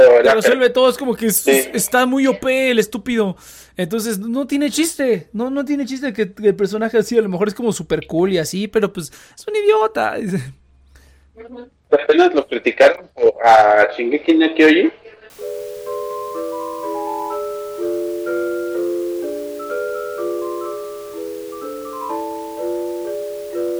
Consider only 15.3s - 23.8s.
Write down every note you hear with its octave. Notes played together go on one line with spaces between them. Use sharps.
G#4 B4 D5
G#4 B4 D5 C6
C6
E4 B4 D5 D6
B5
C6
E4 G#4 D5 B5
G#5
A5
B5
G#4 D5 E6
F4 A4 D5
F4 B4 D5 F6
F4 A4 C5
D4 G#4 D5
E6
G#4 B4 D5 F6
E6
F4 G#4 B4 D5 D6
C6
E6
G#4 D5 D6
E4 G#4 B4
D6
D4 A4 C5 E6
D6
C6
B5
E4 A4 D5 A5
F4 B4 D5
G#4 D5
F4 B4 D5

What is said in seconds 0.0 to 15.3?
te actor. resuelve todo, es como que Sí. está muy OP el estúpido. Entonces, no tiene chiste. No, no tiene chiste que, que el personaje así, a lo mejor es como super cool y así, pero pues es un idiota. apenas lo criticaron a Shingeki no Kyojin,